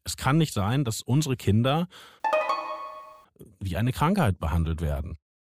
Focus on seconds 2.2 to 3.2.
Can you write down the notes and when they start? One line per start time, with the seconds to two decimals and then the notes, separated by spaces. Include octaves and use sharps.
2.24 A5
2.33 D#5
2.41 B5
2.49 C#6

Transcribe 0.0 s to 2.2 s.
Es kann nicht sein, dass unsere Kinder